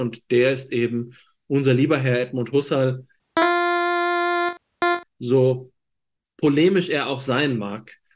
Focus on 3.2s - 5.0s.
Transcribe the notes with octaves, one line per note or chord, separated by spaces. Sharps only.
E4
F4
F4